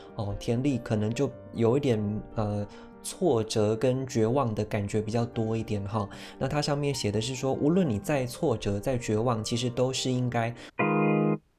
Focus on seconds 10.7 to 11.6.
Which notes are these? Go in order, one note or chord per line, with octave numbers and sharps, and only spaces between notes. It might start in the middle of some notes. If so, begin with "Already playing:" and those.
D#3 G#3 F4 B4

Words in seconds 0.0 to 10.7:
哦。田力可能就有一点呃。挫折跟绝望的感觉比较多一点哈，那它上面写的是说，无论你再挫折、再绝望，其实都是应该